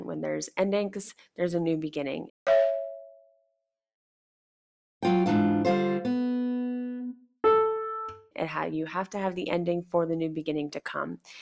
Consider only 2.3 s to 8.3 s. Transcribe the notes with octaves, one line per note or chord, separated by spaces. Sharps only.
C#5 E5
F#3 F4 G5
G#2 D#3 E3 D4 F4
D3 G3 F4 C5
B3
A4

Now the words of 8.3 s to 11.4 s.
It ha- you have to have the ending for the new beginning to come.